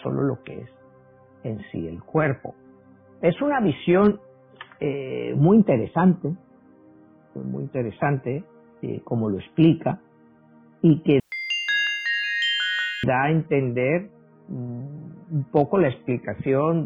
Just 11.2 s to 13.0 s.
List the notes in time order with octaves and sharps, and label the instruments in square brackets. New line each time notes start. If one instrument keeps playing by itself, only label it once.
[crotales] C7
F7
G#6
G#6
A#6
D#7
G7
F#6
F#6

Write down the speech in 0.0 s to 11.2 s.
solo lo que es en sí el cuerpo. Es una visión eh, muy interesante, muy interesante, eh, como lo explica, y que